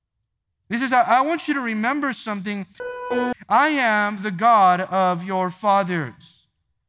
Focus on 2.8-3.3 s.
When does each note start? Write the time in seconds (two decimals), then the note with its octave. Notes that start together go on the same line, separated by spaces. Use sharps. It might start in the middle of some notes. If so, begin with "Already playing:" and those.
Already playing: B4
3.11 B3 B4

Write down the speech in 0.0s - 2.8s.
He says, I want you to remember something.